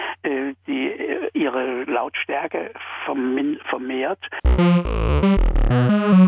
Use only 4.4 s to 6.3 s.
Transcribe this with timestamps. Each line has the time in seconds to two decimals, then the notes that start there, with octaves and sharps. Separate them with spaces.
4.45 B1
4.58 F3
4.85 A1
5.09 D2
5.23 G3
5.37 E1
5.54 D1
5.70 B2
5.89 G#3
6.12 F#3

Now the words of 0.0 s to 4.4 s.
äh, die, äh, ihre Lautstärke vermehrt